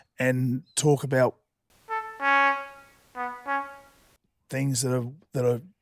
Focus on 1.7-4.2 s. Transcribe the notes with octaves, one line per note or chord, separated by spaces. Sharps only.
A4
C#4
B3
C#4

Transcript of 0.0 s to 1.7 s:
and talk about